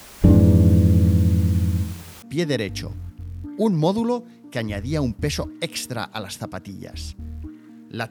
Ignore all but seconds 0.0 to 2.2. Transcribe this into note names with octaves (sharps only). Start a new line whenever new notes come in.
F2 G#2 E3 D4